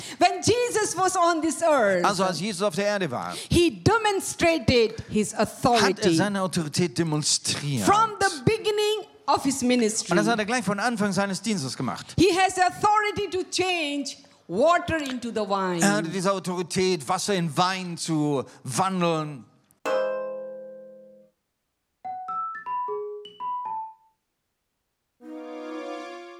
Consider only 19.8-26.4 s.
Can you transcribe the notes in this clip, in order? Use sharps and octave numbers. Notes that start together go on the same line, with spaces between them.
E3 G#3 C5
F#5
E6
A6
B5
G#4
F#7
B5
A5
B3 D#4 F4 C#5 D6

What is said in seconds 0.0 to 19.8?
When Jesus was on this earth, Also als Jesus auf der Erde war, he demonstrated his authority. hat er seine Autorität demonstriert. from the beginning of his ministry. Und das hat er gleich von Anfang seines Dienstes gemacht. He has authority to change water into the wine. Er hatte diese Autorität, Wasser in Wein zu wandeln.